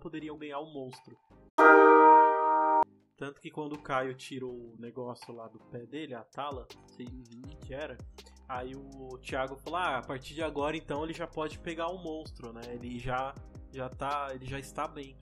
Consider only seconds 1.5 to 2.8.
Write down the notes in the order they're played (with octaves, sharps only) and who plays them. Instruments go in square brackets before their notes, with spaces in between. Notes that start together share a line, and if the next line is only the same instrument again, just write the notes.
[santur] D#4 G4 A#4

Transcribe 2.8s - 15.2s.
Tanto que quando o Caio tirou o negócio lá do pé dele, a tala, sei uhum. que era, aí o Thiago falou: ah, a partir de agora então ele já pode pegar o monstro, né? Ele já já tá, ele já está bem.